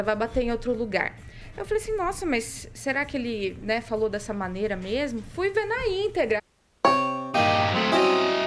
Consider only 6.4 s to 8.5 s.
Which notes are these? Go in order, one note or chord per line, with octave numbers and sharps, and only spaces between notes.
C3 C#5 G5
G2 D#3 A#3 D#4 G4
F#3 A3 C4
F#3 G3 C#4 E4 D#5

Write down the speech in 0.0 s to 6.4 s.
vai bater em outro lugar. Eu falei assim: nossa, mas será que ele né, falou dessa maneira mesmo? Fui ver na íntegra